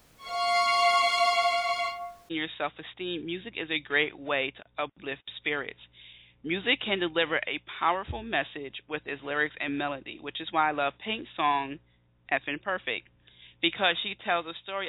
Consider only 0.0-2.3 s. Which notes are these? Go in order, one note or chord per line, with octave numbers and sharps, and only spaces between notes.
F5 C#6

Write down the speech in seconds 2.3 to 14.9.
your self-esteem, music is a great way to uplift spirits. Music can deliver a powerful message with its lyrics and melody, which is why I love Pink's song, Effin' Perfect, because she tells a story